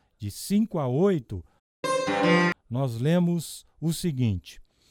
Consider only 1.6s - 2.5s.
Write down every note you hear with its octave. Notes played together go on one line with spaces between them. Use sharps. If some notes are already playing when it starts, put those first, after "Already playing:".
C5
G2
F3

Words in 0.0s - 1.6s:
de 5 a 8,